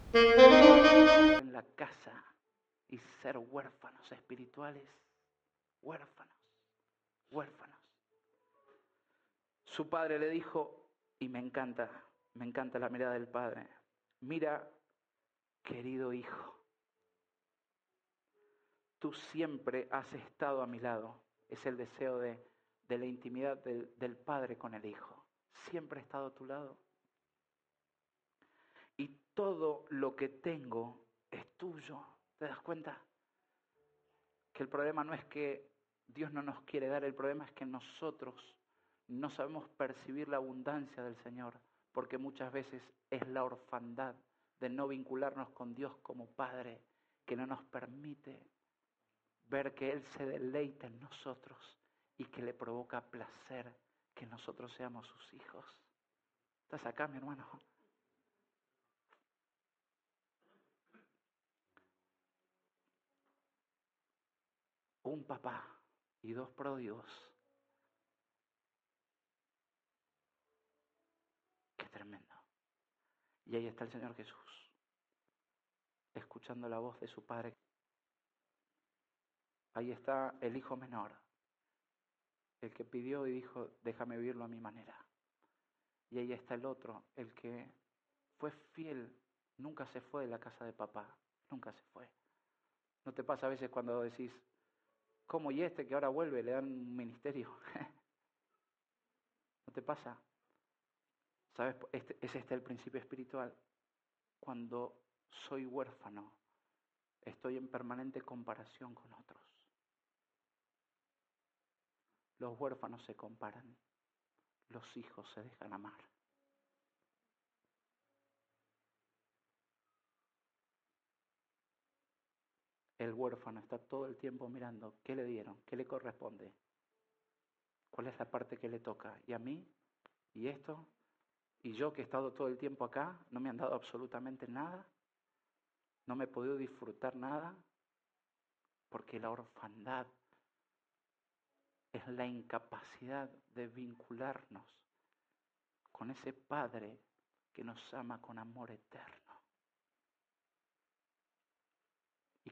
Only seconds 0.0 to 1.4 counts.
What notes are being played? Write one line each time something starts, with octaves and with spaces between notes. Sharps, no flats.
A#3
C4
D#4
D4
D#4
D#4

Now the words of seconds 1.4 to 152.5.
en la casa y ser huérfanos espirituales, huérfanos, huérfanos. Su padre le dijo, y me encanta, me encanta la mirada del padre, mira, querido hijo, tú siempre has estado a mi lado. Es el deseo de, de la intimidad del, del padre con el hijo. Siempre he estado a tu lado. Y todo lo que tengo es tuyo. ¿Te das cuenta? Que el problema no es que Dios no nos quiere dar, el problema es que nosotros no sabemos percibir la abundancia del Señor, porque muchas veces es la orfandad de no vincularnos con Dios como Padre que no nos permite ver que Él se deleita en nosotros y que le provoca placer que nosotros seamos sus hijos. ¿Estás acá, mi hermano? Un papá y dos pródigos. Qué tremendo. Y ahí está el Señor Jesús, escuchando la voz de su Padre. Ahí está el hijo menor, el que pidió y dijo, déjame vivirlo a mi manera. Y ahí está el otro, el que fue fiel, nunca se fue de la casa de papá, nunca se fue. ¿No te pasa a veces cuando decís, ¿cómo y este que ahora vuelve le dan un ministerio? ¿No te pasa? ¿Sabes? Este, es este el principio espiritual. Cuando soy huérfano, estoy en permanente comparación con otros. Los huérfanos se comparan, los hijos se dejan amar. El huérfano está todo el tiempo mirando qué le dieron, qué le corresponde, cuál es la parte que le toca. Y a mí, y esto, y yo que he estado todo el tiempo acá, no me han dado absolutamente nada, no me he podido disfrutar nada, porque la orfandad es la incapacidad de vincularnos con ese Padre que nos ama con amor eterno y